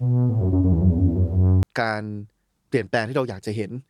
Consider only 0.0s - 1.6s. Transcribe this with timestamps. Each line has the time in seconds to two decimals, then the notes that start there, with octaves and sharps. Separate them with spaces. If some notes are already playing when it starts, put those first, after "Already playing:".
Already playing: B2
0.29 A2
0.41 F#2
0.53 F#2
0.64 F#2
0.72 E2
0.81 F#2
0.90 E2
0.98 F#2
1.07 E2
1.16 F#2
1.24 E2
1.33 F#2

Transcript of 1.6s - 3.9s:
การเปลี่ยนแปลงที่เราอยากจะเห็น